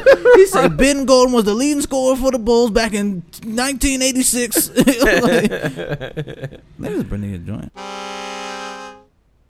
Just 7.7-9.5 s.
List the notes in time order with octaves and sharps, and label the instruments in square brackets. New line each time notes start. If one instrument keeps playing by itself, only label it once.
[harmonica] G3 C4 G#4